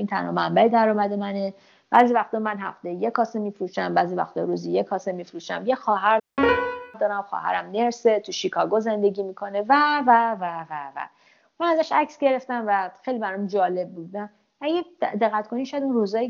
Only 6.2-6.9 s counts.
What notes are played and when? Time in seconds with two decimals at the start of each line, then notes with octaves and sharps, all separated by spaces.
6.38 C#4
6.43 A#4
6.48 B4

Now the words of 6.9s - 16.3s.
دارم خواهرم نرسه تو شیکاگو زندگی می‌کنه. و و و و و. من ازش عکس گرفتم و خیلی برام جالب بود. اگه دقت کنی شاید اون روزایی